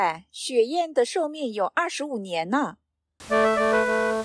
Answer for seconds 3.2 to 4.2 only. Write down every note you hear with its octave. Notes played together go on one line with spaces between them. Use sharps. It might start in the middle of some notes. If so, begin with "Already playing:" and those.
A3 D5
E5
A3 D5
B4
A3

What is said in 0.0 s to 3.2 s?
哎，雪燕的寿命有二十五年呢，